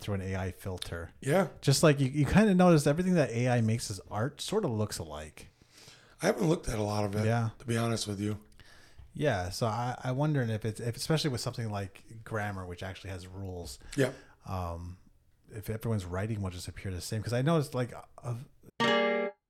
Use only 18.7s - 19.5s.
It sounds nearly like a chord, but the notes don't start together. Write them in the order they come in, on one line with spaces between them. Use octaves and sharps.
A#3 G3 G#4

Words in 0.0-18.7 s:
through an AI filter? Yeah. Just like you, you kind of notice everything that AI makes as art sort of looks alike. I haven't looked at a lot of it, Yeah. to be honest with you. Yeah, so I, I wonder if it's if especially with something like grammar, which actually has rules, Yeah. if everyone's writing will just appear the same. Because I noticed like uh,